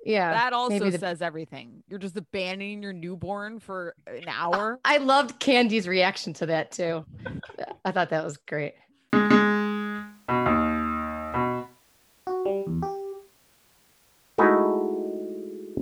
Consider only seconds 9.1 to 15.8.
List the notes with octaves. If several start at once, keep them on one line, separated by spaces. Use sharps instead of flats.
G#3
G#3
B2
D#2
B2
F#4
G3
E2
G4
G#3 A3 D#4 E4 F#4 G#4